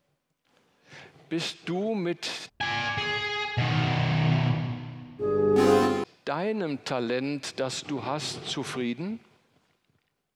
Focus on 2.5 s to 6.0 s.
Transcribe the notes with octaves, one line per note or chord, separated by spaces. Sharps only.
D5 G#5
G#4
B2 D#3
G1 G2 G#4
B3 C4 F4